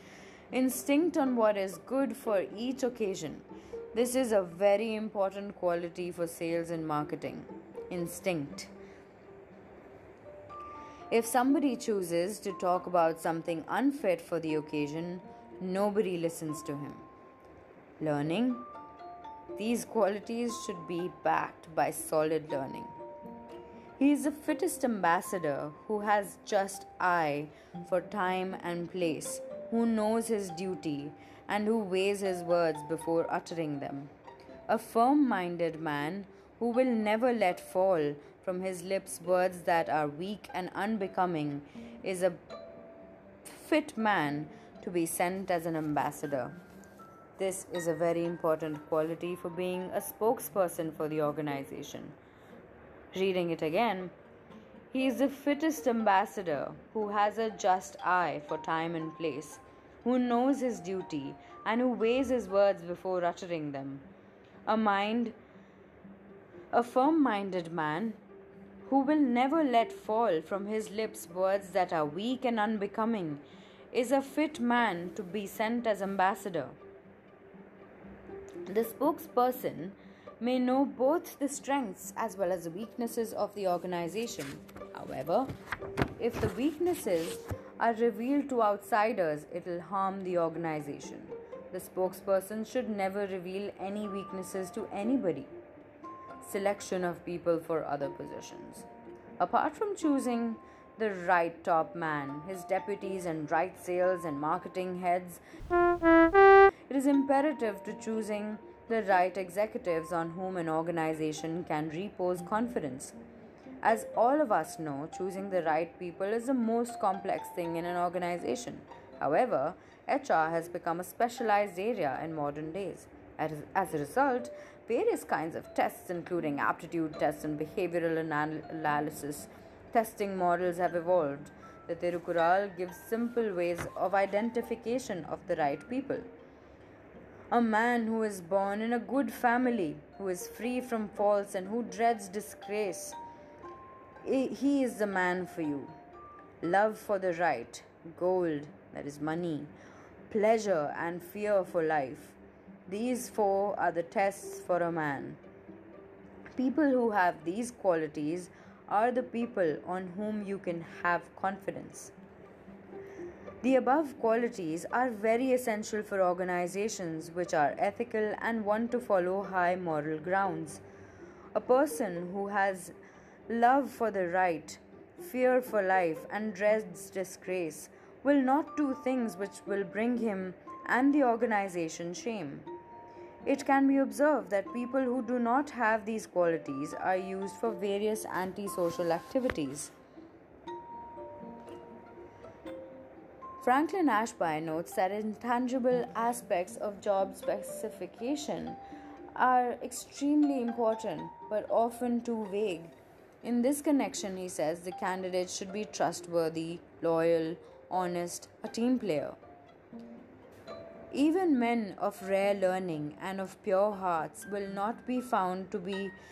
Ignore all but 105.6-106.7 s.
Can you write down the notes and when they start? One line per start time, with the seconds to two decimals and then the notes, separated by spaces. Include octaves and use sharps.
105.71 F4
106.03 E4
106.34 G4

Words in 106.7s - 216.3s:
it is imperative to choosing the right executives on whom an organization can repose confidence. As all of us know, choosing the right people is the most complex thing in an organization. However, HR has become a specialized area in modern days. As a result, various kinds of tests, including aptitude tests and behavioral analysis testing models, have evolved the Tirukural gives simple ways of identification of the right people. A man who is born in a good family, who is free from faults, and who dreads disgrace, he is the man for you. Love for the right, gold, that is money, pleasure, and fear for life. These four are the tests for a man. People who have these qualities are the people on whom you can have confidence. The above qualities are very essential for organizations which are ethical and want to follow high moral grounds. A person who has love for the right, fear for life, and dreads disgrace will not do things which will bring him and the organization shame. It can be observed that people who do not have these qualities are used for various antisocial activities. Franklin Ashby notes that intangible aspects of job specification are extremely important but often too vague. In this connection, he says the candidate should be trustworthy, loyal, honest, a team player. Even men of rare learning and of pure hearts will not be found to be